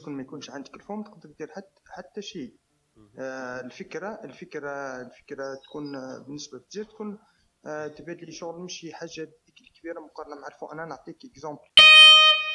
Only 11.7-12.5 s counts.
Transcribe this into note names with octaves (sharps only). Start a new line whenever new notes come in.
D#5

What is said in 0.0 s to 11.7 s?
كون ما يكونش عندك الفهم تقدر دير حتى حتى شيء. آه، الفكرة الفكرة الفكرة تكون بالنسبة للجزائر تكون آه، تبان لي شغل مش حاجة كبيره مقارنة مع الفهم أنا نعطيك exemple